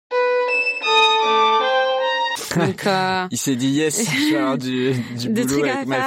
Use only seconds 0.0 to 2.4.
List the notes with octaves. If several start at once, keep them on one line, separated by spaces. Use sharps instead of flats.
B4
E7
A4 D#6
A3 D6
C5 G5
A#5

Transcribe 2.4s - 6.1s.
Donc euh, Il s'est dit yes, je vais avoir du, du des boulot avec ma